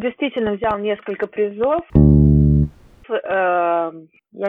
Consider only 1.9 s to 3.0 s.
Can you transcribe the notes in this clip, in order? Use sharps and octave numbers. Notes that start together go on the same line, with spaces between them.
D2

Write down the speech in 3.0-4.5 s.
Э, я